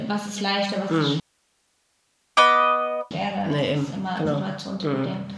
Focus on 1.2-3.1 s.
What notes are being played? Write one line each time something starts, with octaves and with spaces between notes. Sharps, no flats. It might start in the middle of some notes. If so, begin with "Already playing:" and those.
B3 D#5 B5 D6